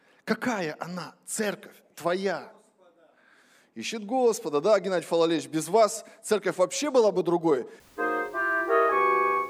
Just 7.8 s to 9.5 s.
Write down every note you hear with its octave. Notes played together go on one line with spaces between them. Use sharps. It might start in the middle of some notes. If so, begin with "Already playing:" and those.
F#3 A#3 D#4 G#4 C5
E4 F4 G4
E4 G4 A4 A#4 C#5 D#5
D2 B2 G4 G#5 C#6